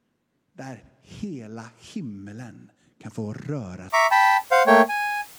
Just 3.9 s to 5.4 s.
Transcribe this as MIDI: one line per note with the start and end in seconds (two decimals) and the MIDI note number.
3.93 4.07 76
3.93 4.07 82
3.93 4.07 85
3.93 4.07 86
4.11 4.37 79
4.11 4.37 81
4.11 4.37 83
4.51 4.63 72
4.51 4.63 77
4.51 4.63 78
4.67 4.82 57
4.67 4.82 58
4.67 4.82 73
4.67 4.82 79
4.89 5.21 80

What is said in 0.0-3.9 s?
där hela himmelen kan få röra